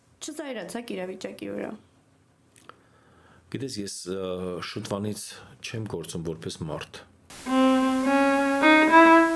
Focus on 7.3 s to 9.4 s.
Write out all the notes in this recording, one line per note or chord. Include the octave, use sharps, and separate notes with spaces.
C4
C#4
D#4
E4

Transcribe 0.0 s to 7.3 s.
չզայրացաք իրավիճակի վրա։ Գիտես, ես շուտվանից չեմ գործում որպես մարդ։